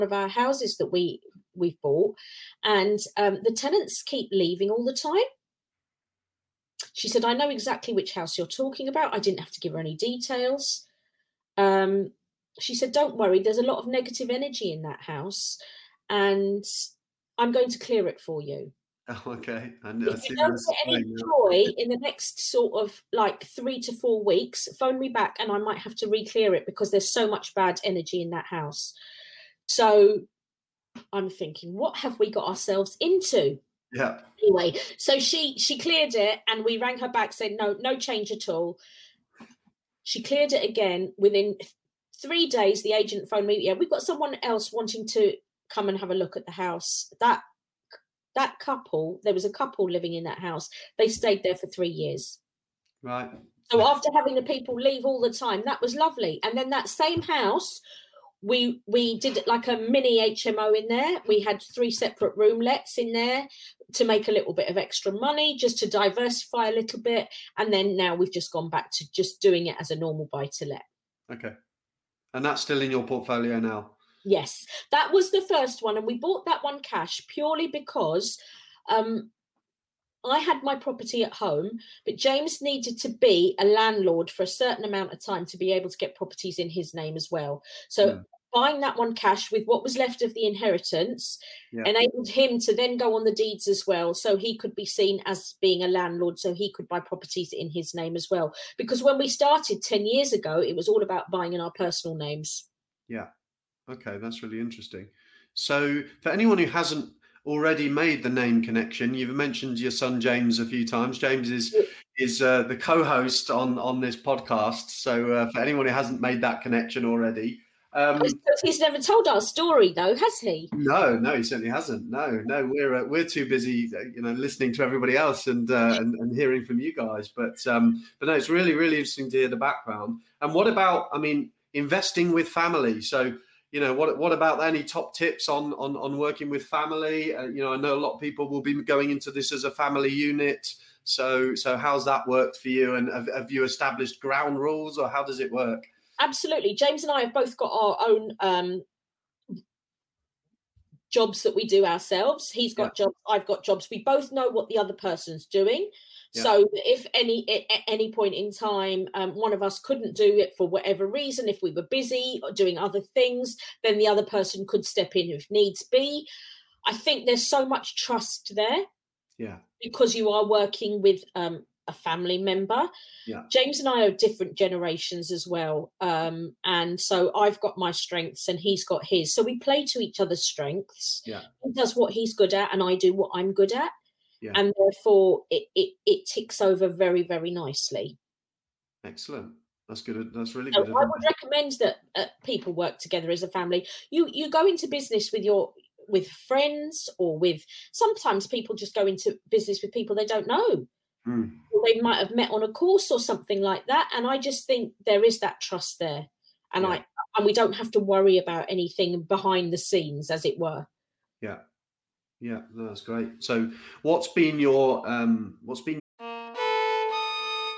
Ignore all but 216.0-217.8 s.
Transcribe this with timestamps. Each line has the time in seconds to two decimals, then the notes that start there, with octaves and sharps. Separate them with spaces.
216.21 A#3
216.56 A4 B4
217.11 A4 D#6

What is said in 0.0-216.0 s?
of our houses that we, we've bought, and um, the tenants keep leaving all the time. She said, I know exactly which house you're talking about. I didn't have to give her any details. Um, she said, Don't worry, there's a lot of negative energy in that house, and I'm going to clear it for you. Oh, okay. And if you don't get any joy in the next sort of like three to four weeks, phone me back and I might have to re-clear it because there's so much bad energy in that house. So I'm thinking, what have we got ourselves into? Yeah. Anyway, so she she cleared it and we rang her back saying no, no change at all. She cleared it again within three days, the agent phoned me. Yeah, we've got someone else wanting to come and have a look at the house. That that couple, there was a couple living in that house. They stayed there for three years. Right. So after having the people leave all the time, that was lovely. And then that same house, we we did like a mini HMO in there. We had three separate roomlets in there to make a little bit of extra money, just to diversify a little bit. And then now we've just gone back to just doing it as a normal buy to let. Okay. And that's still in your portfolio now? Yes, that was the first one. And we bought that one cash purely because um, I had my property at home, but James needed to be a landlord for a certain amount of time to be able to get properties in his name as well. So yeah. buying that one cash with what was left of the inheritance Yeah. enabled him to then go on the deeds as well. So he could be seen as being a landlord, so he could buy properties in his name as well. Because when we started 10 years ago, it was all about buying in our personal names. Yeah. Okay, that's really interesting. So, for anyone who hasn't already made the name connection, you've mentioned your son James a few times. James is is uh, the co-host on on this podcast. So, uh, for anyone who hasn't made that connection already, um, He's never told our story, though, has he? no, no, he certainly hasn't. No, no, we're uh, we're too busy, uh, you know, listening to everybody else and uh, and, and hearing from you guys. But um, but no, it's really really interesting to hear the background. And what about, I mean, investing with family? So you know, what what about any top tips on on on working with family? Uh, you know, I know a lot of people will be going into this as a family unit. So so how's that worked for you? And have, have you established ground rules, or how does it work? Absolutely. James and I have both got our own um, jobs that we do ourselves. He's got jobs, I've got jobs. We both know what the other person's doing. Yeah. So if any at at any point in time um, one of us couldn't do it for whatever reason, if we were busy or doing other things, then the other person could step in if needs be. I think there's so much trust there Yeah, because you are working with um, a family member. Yeah. James and I are different generations as well. Um, and so I've got my strengths and he's got his. So we play to each other's strengths. Yeah. He does what he's good at and I do what I'm good at. Yeah. And therefore it, it, it ticks over very, very nicely. excellent. That's good. That's really So good. I would recommend that uh, people work together as a family. You you go into business with your with friends or with sometimes people just go into business with people they don't know. Mm. or they might have met on a course or something like that and i just think there is that trust there and Yeah. i and we don't have to worry about anything behind the scenes as it were Yeah, yeah, that's great. So, what's been your um, what's been